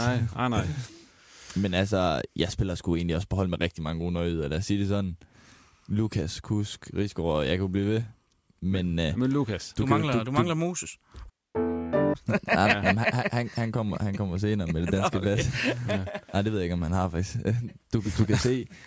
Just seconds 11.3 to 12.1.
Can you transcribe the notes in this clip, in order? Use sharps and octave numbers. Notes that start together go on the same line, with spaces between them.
E2 A4
D3 G3 D5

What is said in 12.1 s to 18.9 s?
Ja, jamen, han, han, han, kommer, han kommer senere med det danske okay. pas. Nej, det ved jeg ikke, om han har faktisk. Du, du kan se,